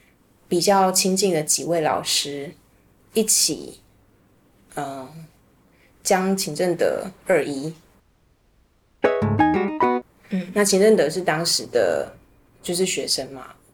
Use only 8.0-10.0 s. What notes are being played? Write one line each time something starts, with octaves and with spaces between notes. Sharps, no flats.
G#4 B4 C#5 D#5 E5
C#2 G#2 G#3 A3
E2 D#4 G#5
G3 G#3 F#4
D#4
B3 F#4 D#5 B5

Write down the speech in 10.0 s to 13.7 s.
嗯，那秦正德是当时的就是学生嘛，